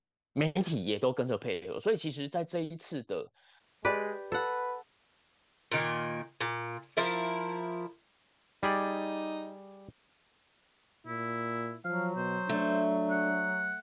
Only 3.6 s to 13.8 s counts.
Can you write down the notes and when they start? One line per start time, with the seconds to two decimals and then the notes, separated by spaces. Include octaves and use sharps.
3.85 G#3 G4 B4 D5
4.32 A4 B4 F#5
5.72 A#2 D#3
6.41 A#2
6.97 F3 E4 A#4
8.63 G3 D#4 G#4 D5
11.06 A#2 E4
11.85 F3 F#3 F5
12.16 B2 C5
12.49 A3 D4
13.10 F#5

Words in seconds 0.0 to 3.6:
媒体也都跟着配合，所以其实，在这一次的